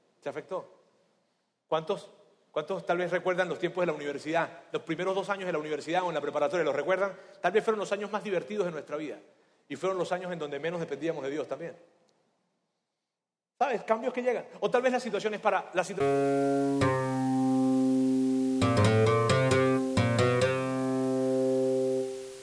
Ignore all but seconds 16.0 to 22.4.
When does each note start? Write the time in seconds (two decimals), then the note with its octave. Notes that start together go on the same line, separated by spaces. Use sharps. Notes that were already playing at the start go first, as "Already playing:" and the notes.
Already playing: C#3
16.81 C3
18.62 A#2
18.77 G#2
18.84 A2
19.06 A#2
19.29 C3
19.51 C3
19.97 A#2
20.19 B2
20.41 C3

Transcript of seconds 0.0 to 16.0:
se afectó. ¿Cuántos, ¿Cuántos tal vez recuerdan los tiempos de la universidad? Los primeros dos años de la universidad o en la preparatoria, ¿los recuerdan? Tal vez fueron los años más divertidos de nuestra vida. Y fueron los años en donde menos dependíamos de Dios también. ¿Sabes? Cambios que llegan. O tal vez las situaciones para,